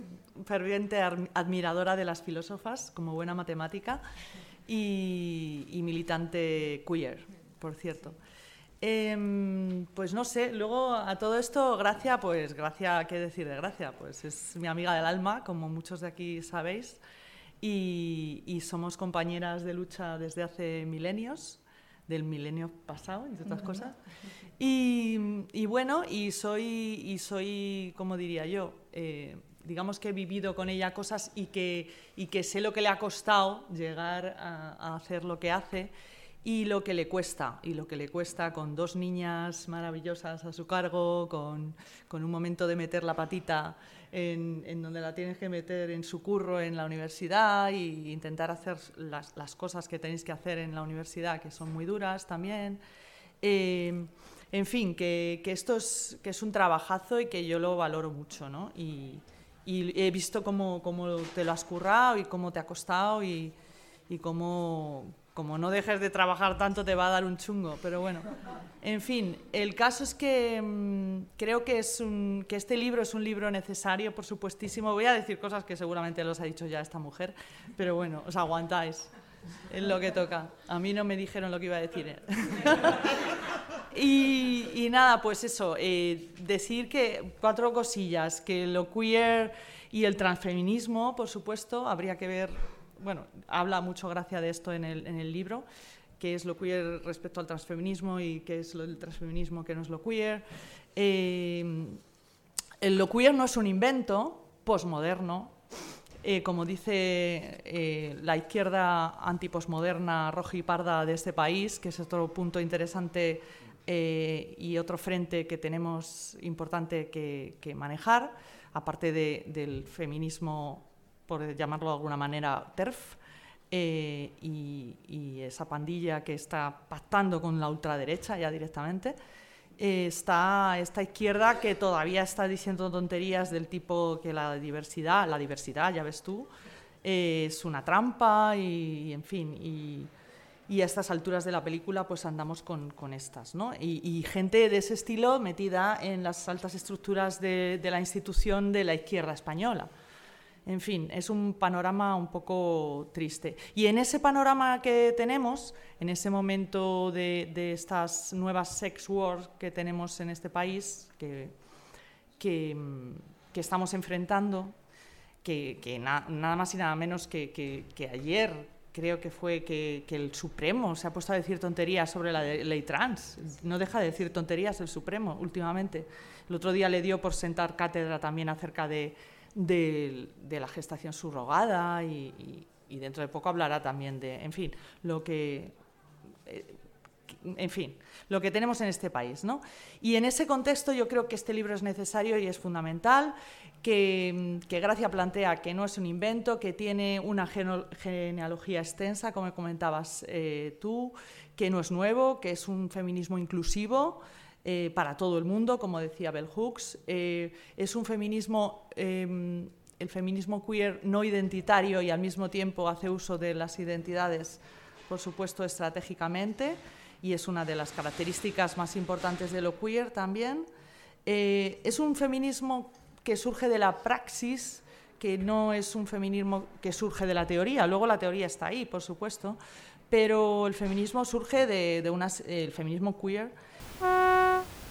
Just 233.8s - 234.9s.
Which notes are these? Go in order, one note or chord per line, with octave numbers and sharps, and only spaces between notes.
F#4